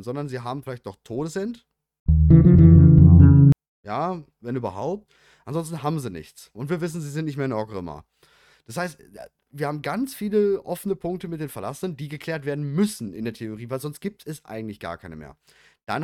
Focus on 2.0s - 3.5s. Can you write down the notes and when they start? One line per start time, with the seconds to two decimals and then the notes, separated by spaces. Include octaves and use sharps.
2.08 D#2
2.30 C#3 E3
2.45 F3
2.54 F2 E3
2.75 C#3
2.98 F2
3.20 C#3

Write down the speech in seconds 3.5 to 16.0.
Ja, wenn überhaupt. Ansonsten haben sie nichts. Und wir wissen, sie sind nicht mehr in Orgrimmar. Das heißt, wir haben ganz viele offene Punkte mit den Verlassenen, die geklärt werden müssen in der Theorie, weil sonst gibt es eigentlich gar keine mehr. Dann